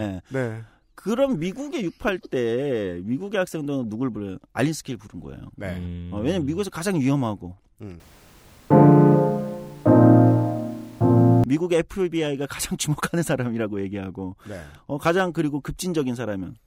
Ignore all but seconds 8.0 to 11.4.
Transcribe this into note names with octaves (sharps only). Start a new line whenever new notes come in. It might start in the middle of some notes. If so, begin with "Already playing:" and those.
D3 F3 G#3
A#2 F3 C4 D#4
A#2 F3 C4